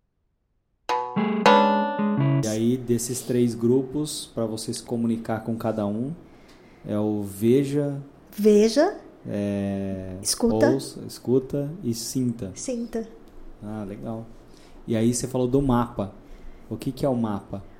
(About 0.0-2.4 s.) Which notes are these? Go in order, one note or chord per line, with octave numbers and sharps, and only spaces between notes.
B2
G3 A3 G#4
G#3 B3 C#4 D4
G#3
C#3 E4